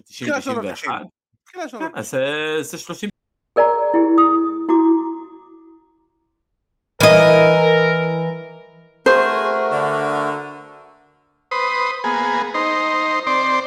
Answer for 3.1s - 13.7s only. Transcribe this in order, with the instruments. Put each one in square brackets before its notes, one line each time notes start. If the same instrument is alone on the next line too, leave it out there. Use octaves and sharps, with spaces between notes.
[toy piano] G#4 A#4 D5 G#5 A#5
E4 G4 G#4
D#6
E4 F#4 A#5 D6
[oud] E3 D#5 [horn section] A#4
[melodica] A3 F#4 A#4 [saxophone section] G#4 [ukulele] C5
[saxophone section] D3
[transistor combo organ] B4 C5 D#6
A#3 B3 G#4
D#4 C5
C4 C5 D5